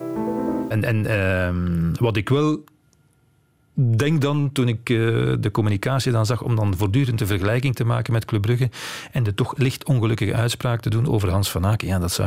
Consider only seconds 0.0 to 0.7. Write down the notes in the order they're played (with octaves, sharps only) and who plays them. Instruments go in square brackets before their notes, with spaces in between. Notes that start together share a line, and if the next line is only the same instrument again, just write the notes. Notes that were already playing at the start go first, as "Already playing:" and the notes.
Already playing: [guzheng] C3 E3 G3 [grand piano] E4
[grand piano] A3
B3
C4
D#4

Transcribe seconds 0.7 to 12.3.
En, en uh, wat ik wel denk dan, toen ik uh, de communicatie dan zag, om dan voortdurend de vergelijking te maken met Club Brugge en de toch licht ongelukkige uitspraak te doen over Hans van Aken, ja, dat zou